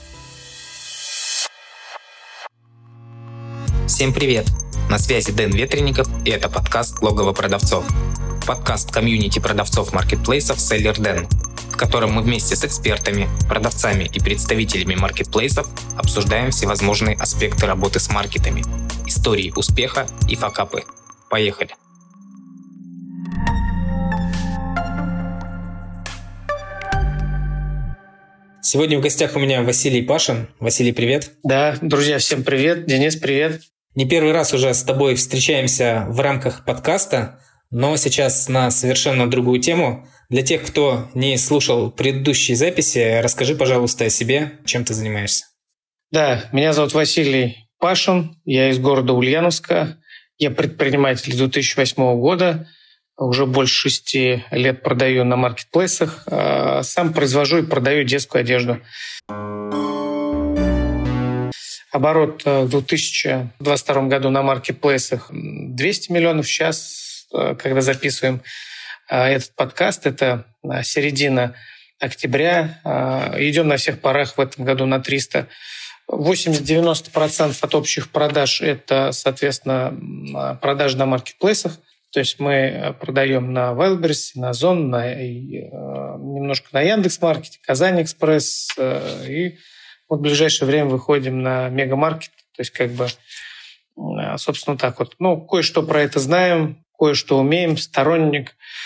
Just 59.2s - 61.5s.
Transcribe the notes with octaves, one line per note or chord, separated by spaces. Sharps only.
G#2
D3 C6 C#6
D2
B1 D5
B2